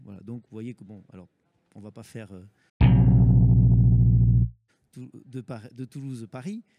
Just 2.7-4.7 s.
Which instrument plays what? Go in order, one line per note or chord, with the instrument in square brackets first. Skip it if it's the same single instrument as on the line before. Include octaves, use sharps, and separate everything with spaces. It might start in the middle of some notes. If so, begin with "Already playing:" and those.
[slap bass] A#1 C3 D#3 F#3